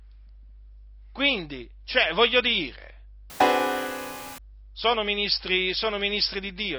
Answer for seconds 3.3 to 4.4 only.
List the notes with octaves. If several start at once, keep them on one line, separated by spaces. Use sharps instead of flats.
C4 D4 F#4 G#4 B4 C5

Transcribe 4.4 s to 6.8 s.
sono ministri, sono ministri di Dio?